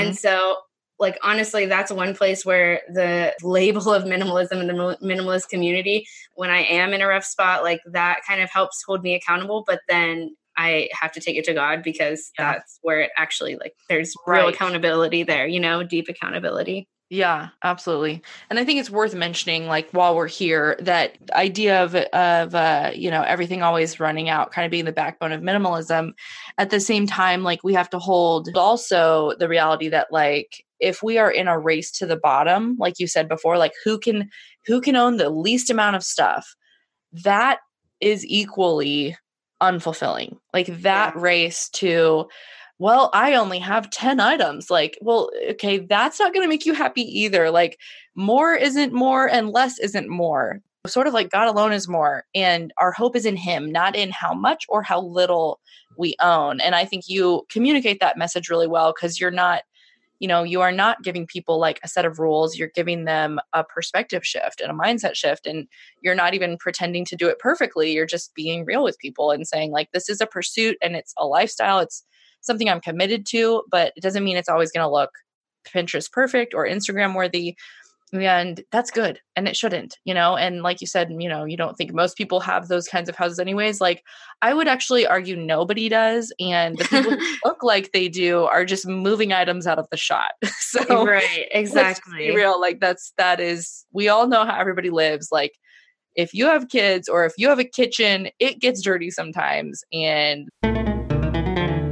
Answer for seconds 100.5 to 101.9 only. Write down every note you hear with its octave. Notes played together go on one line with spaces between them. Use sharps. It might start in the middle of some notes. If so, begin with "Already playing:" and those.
C2 A#2 A3
A3
G#3
C2 A#2 D3
D#3
E3
F#3
D#2 D3 F3
E3